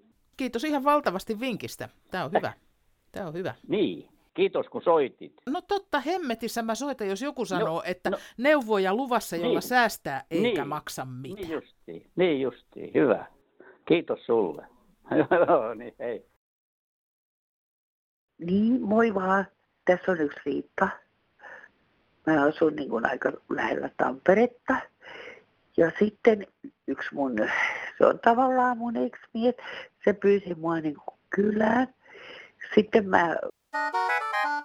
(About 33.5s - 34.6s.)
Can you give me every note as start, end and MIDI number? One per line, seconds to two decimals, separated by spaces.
33.74 33.88 62
33.74 33.88 75
33.93 34.08 66
33.93 34.08 70
34.09 34.18 71
34.09 34.18 76
34.09 34.18 78
34.09 34.18 80
34.20 34.31 69
34.20 34.31 74
34.33 34.44 75
34.33 34.44 79
34.33 34.44 80
34.33 34.44 84
34.44 34.59 62